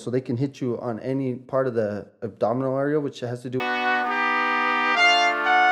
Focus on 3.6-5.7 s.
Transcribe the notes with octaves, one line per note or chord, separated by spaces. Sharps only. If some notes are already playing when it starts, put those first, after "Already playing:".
Already playing: B3 D4 F#4
B3 D#4 G4
A3 D4 F4 F5
F#5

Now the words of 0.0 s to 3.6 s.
so they can hit you on any part of the abdominal area, which has to do